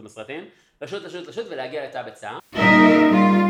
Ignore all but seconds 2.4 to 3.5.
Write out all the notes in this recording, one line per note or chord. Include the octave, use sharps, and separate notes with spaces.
A#2 C#3 G3 D#4 A#4 E5
G3 F4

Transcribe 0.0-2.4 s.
בסרטים, לשוט, לשוט, לשוט ולהגיע לתא הביצה,